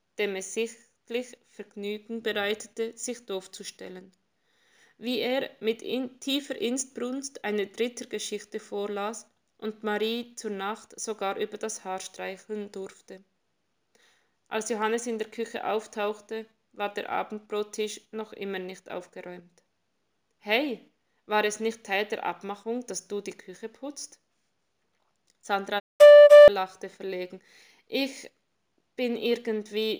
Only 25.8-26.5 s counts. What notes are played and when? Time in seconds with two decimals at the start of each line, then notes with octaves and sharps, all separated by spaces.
26.00 D5
26.30 D5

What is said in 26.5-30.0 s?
lachte verlegen. Ich bin irgendwie